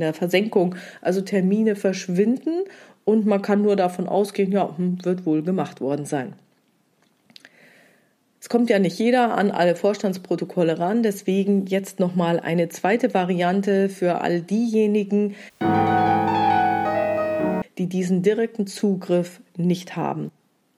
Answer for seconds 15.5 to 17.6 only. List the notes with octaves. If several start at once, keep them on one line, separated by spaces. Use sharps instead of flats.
G#2 E3 A3 F#5
G5
F#5
G#5
G5
A5
G#5
G5
F#5
D#5
E5
D#5
D#3 F#3 A3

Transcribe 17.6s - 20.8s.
die diesen direkten Zugriff nicht haben.